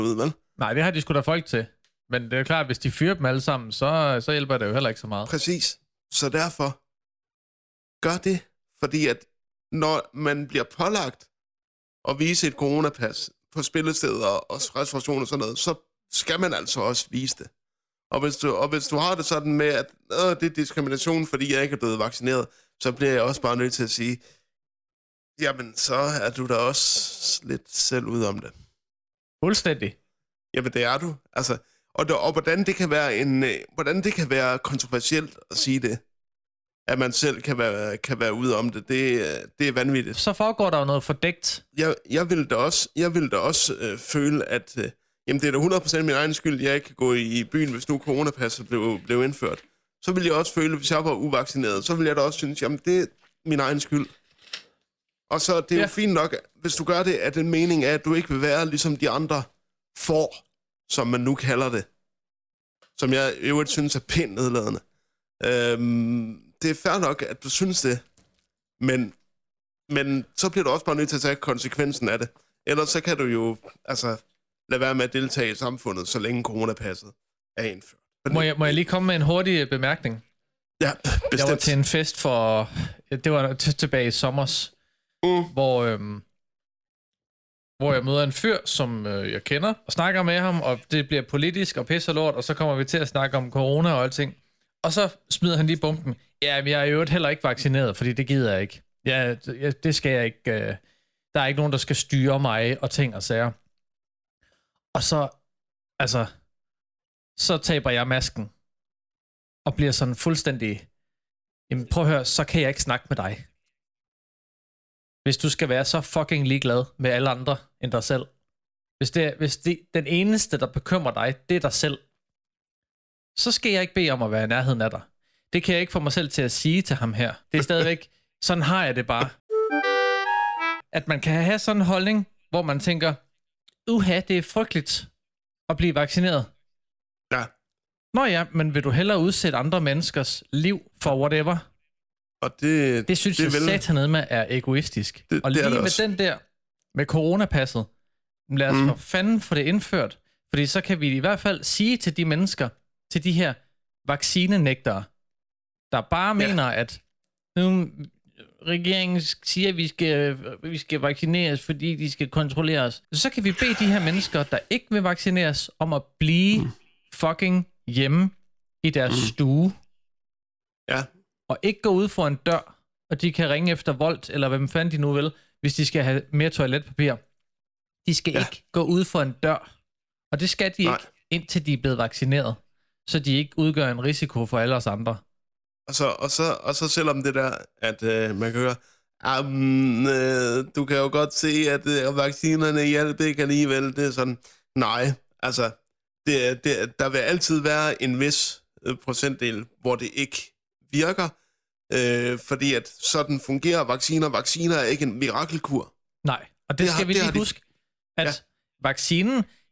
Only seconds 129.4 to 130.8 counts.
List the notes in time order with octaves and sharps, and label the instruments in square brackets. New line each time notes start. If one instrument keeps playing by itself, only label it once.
[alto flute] A4
[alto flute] D4 [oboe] G5
[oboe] G4 [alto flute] B4
[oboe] G#5 [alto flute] A#5
[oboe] E4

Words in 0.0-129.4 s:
ud, vel? Nej, det har de sgu da folk til. Men det er jo klart, at hvis de fyrer dem alle sammen, så, så hjælper det jo heller ikke så meget. Præcis. Så derfor, gør det. Fordi at når man bliver pålagt at vise et coronapas på spillesteder og restaurationer og sådan noget, så skal man altså også vise det. Og hvis du, og hvis du har det sådan med, at øh, det er diskrimination, fordi jeg ikke er blevet vaccineret, så bliver jeg også bare nødt til at sige, jamen så er du da også lidt selv ud om det. Fuldstændig. Jamen, det er du. Altså, og, det, og hvordan, det kan være en, øh, hvordan det kan være kontroversielt at sige det, at man selv kan være, kan være ude om det, det, det er vanvittigt. Så foregår der jo noget fordækt. Jeg, jeg vil da også, jeg vil da også øh, føle, at øh, jamen, det er da 100% min egen skyld, jeg ikke kan gå i, i byen, hvis nu coronapasset blev, blev indført. Så vil jeg også føle, hvis jeg var uvaccineret, så vil jeg da også synes, jamen det er min egen skyld. Og så det er. Ja. jo fint nok, hvis du gør det, at den mening er, at du ikke vil være ligesom de andre får, som man nu kalder det. Som jeg i øvrigt synes er pænt nedladende. Øhm, det er fair nok, at du synes det, men, men så bliver du også bare nødt til at tage konsekvensen af det. Ellers så kan du jo altså, lade være med at deltage i samfundet, så længe coronapasset er indført. Må jeg, må jeg lige komme med en hurtig øh, bemærkning? Ja, Jeg var bestemt. til en fest for... Det var tilbage i sommers, Mm. hvor, øhm, hvor jeg møder en fyr, som øh, jeg kender, og snakker med ham, og det bliver politisk og pisse og lort, og så kommer vi til at snakke om corona og alting. Og så smider han lige bomben. Ja, men jeg er jo øvrigt heller ikke vaccineret, fordi det gider jeg ikke. Ja, det, skal jeg ikke. Øh, der er ikke nogen, der skal styre mig og ting og sager. Og så, altså, så taber jeg masken og bliver sådan fuldstændig, jamen prøv at høre, så kan jeg ikke snakke med dig. Hvis du skal være så fucking ligeglad med alle andre end dig selv. Hvis, det, hvis det, den eneste, der bekymrer dig, det er dig selv, så skal jeg ikke bede om at være i nærheden af dig. Det kan jeg ikke få mig selv til at sige til ham her. Det er stadigvæk, sådan har jeg det bare.